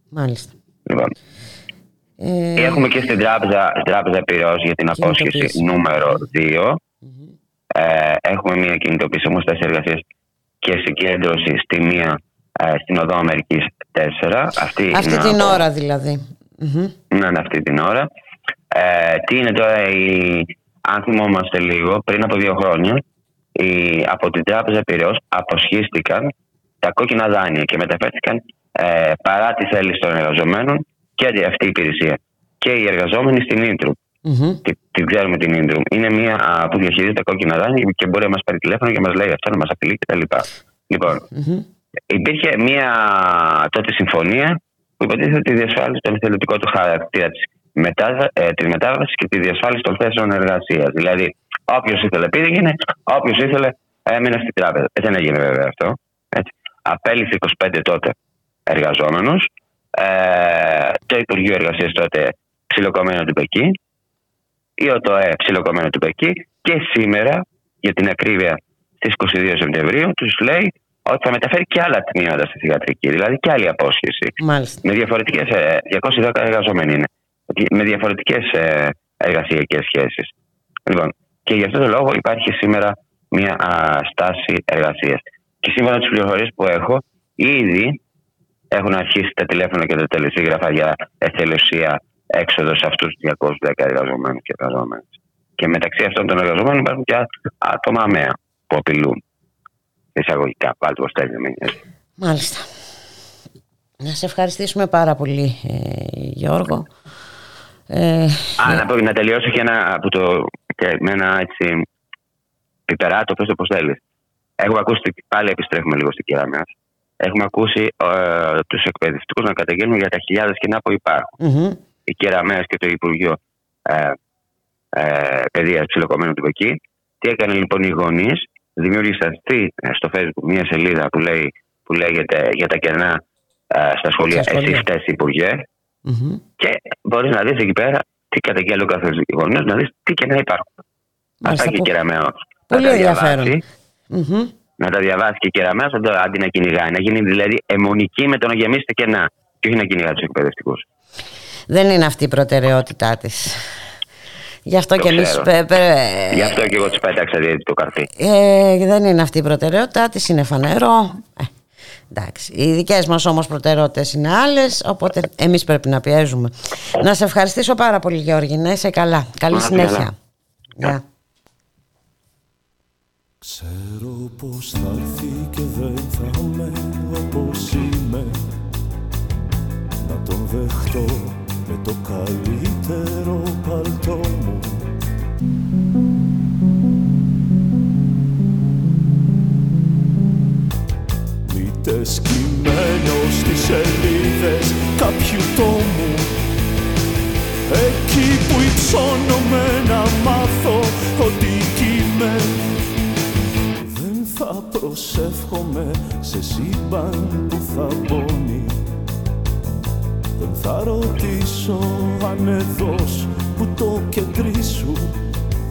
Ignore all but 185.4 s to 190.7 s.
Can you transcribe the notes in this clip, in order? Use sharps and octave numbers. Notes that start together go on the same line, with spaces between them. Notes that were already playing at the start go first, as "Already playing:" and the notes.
Already playing: D2 C#3 F#3 B3
D2
F#3
B3
C#3
D2
F#3
B3
C#3
D2
F#3
B3
C#3
C#3
G3
C#3
E3
C#3
G3
C#3
E3
C#3
G3
C#3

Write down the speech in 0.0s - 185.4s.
Μάλιστα. Λοιπόν. Ε... Έχουμε και στην τράπεζα, τράπεζα Πυρός για την απόσχεση νούμερο 2. Ε, έχουμε μια κινητοποίηση όμως εργασίες και συγκέντρωση στη μία ε, στην οδό Αμερικής 4. Αυτή, αυτή την ώρα δηλαδή. Ναι, ναι, αυτή την ώρα. Ε, τι είναι τώρα η, αν θυμόμαστε λίγο, πριν από δύο χρόνια, οι, από την Τράπεζα Πυραιός αποσχίστηκαν τα κόκκινα δάνεια και μεταφέρθηκαν ε, παρά τη θέληση των εργαζομένων και αυτή η υπηρεσία. Και οι εργαζόμενοι στην Ίντρου. Mm-hmm. Την, ξέρουμε την Ίντρου. Είναι μια που διαχειρίζεται τα κόκκινα δάνεια και μπορεί να μας πάρει τηλέφωνο και μας λέει αυτό, να μας απειλεί κτλ. Λοιπόν, mm-hmm. υπήρχε μια τότε συμφωνία που υποτίθεται ότι διασφάλισε τον εθελοντικό του χαρακτήρα της μετά, ε, της μετάβασης και τη διασφάλιση των θέσεων εργασίας. Δηλαδή, όποιος ήθελε πήγαινε, όποιος ήθελε έμεινε στην τράπεζα. Ε, δεν έγινε βέβαια αυτό. Έτσι. Απέλησε 25 τότε εργαζόμενου. Ε, το Υπουργείο Εργασίας τότε ψιλοκομμένο του Πεκί. Η ΟΤΟΕ ψιλοκομμένο του Πεκί. Και σήμερα, για την ακρίβεια, στις 22 Σεπτεμβρίου, τους λέει ότι θα μεταφέρει και άλλα τμήματα στη θηγατρική, δηλαδή και άλλη απόσχεση. Μάλιστα. Με διαφορετικές. 210 ε, εργαζόμενοι είναι με διαφορετικές ε, εργασιακές σχέσεις. Λοιπόν, και γι' αυτό το λόγο υπάρχει σήμερα μια στάση εργασίας. Και σύμφωνα με τις πληροφορίες που έχω, ήδη έχουν αρχίσει τα τηλέφωνα και τα τελεσίγραφα για εθελοσία έξοδος σε αυτούς τους 210 εργαζομένους και εργαζόμενες. Και μεταξύ αυτών των εργαζομένων υπάρχουν και άτομα αμαία που απειλούν. Εισαγωγικά, πάλι το Μάλιστα. Να σε ευχαριστήσουμε πάρα πολύ, ε, Γιώργο. Ε, Α, να, πω, να τελειώσω και, ένα, από το, και με ένα έτσι πιπεράτο, πες το πώς θέλεις. Έχουμε ακούσει, πάλι επιστρέφουμε λίγο στην κυρία μας, έχουμε ακούσει ε, τους εκπαιδευτικούς να καταγγέλνουν για τα χιλιάδες κοινά που υπάρχουν. Mm-hmm. Η κυρία και το Υπουργείο ε, ε, Παιδείας ψιλοκομμένου του εκεί. Τι έκανε λοιπόν οι γονείς, δημιούργησαν ε, στο facebook μια σελίδα που, λέει, που λέγεται για τα κενά ε, στα σχολεία, εσείς φταίς Υπουργέ, Mm-hmm. Και μπορείς να δεις εκεί πέρα τι καταγγέλει ο κάθε γονιός, να δεις τι και να υπάρχουν. Αυτά και η κεραμαίο. Πολύ ενδιαφέρον. Να τα διαβάσει και η κεραμαίο αντί να κυνηγάει. Να γίνει δηλαδή αιμονική με το να γεμίσει τα κενά. Και όχι να κυνηγάει τους εκπαιδευτικούς. Δεν είναι αυτή η προτεραιότητά της. Γι' αυτό το και εμείς. Γι' αυτό και εγώ τη πέταξα το καρφί. Ε, δεν είναι αυτή η προτεραιότητά της, είναι φανερό. Ε, Εντάξει. Οι δικές μας όμως προτεραιότητες είναι άλλες, οπότε εμείς πρέπει να πιέζουμε. Να σε ευχαριστήσω πάρα πολύ, Γιώργη. Να είσαι καλά. Καλή συνέχεια. Γεια. Ξέρω πως θα έρθει και δεν θα είμαι όπως είμαι Να τον δεχτώ με το καλύτερο παλτό μου